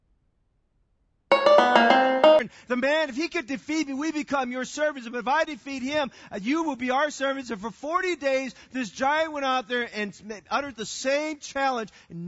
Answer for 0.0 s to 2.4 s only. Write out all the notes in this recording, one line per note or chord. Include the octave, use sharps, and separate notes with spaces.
C#5
D5
B3
A#3
C4
D#4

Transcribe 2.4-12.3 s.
and the man, if he could defeat me, we become your servants, but if I defeat him, you will be our servants. And for 40 days, this giant went out there and uttered the same challenge, and